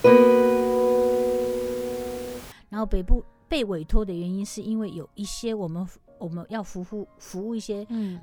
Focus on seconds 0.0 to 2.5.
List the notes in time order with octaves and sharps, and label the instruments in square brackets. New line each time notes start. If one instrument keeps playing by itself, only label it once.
[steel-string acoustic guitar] A#3 B3 F#4 B4